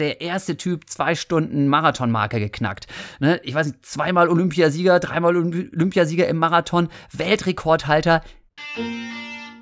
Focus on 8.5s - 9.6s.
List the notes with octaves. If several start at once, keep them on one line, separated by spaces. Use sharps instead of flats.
D4
A#3 C4
D4